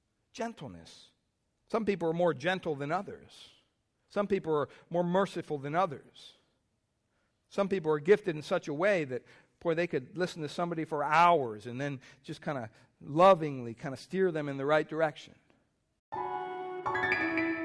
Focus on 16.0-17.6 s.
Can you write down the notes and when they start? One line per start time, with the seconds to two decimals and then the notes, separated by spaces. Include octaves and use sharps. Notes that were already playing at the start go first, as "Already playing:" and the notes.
16.12 A5
16.16 F#4 G#5 B5
16.86 F#4 A5 C#6
16.94 G#6 B6
17.02 A6 C#7
17.12 B6 D7
17.21 E4 A6 C#7
17.37 B6 D7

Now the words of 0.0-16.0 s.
Gentleness. Some people are more gentle than others. Some people are more merciful than others. Some people are gifted in such a way that, boy, they could listen to somebody for hours and then just kind of lovingly kind of steer them in the right direction.